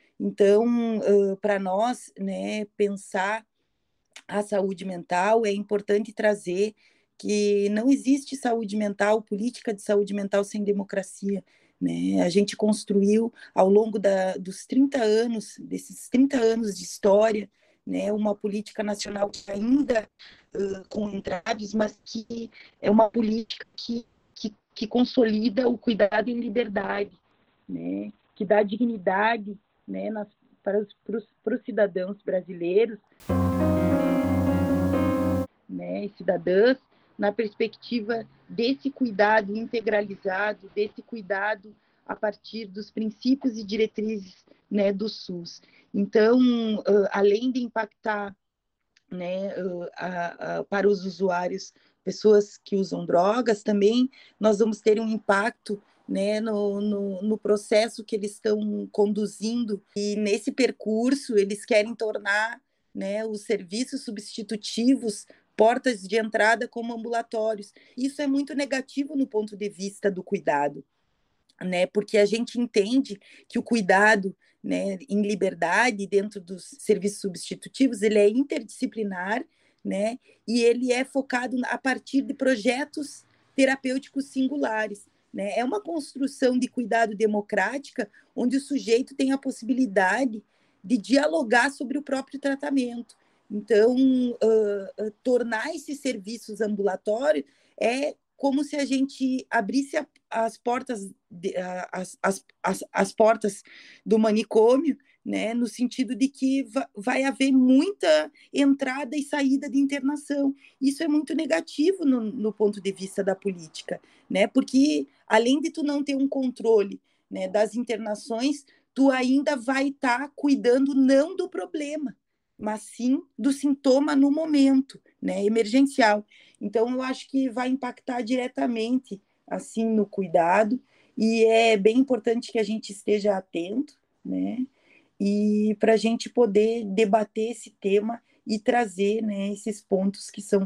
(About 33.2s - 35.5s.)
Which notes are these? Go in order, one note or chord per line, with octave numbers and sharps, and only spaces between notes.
F#2 C4
F#2
D#4
F3
C#4
C4
F#2
F3 C#4
F#2 C#4
C4 D#4
F#2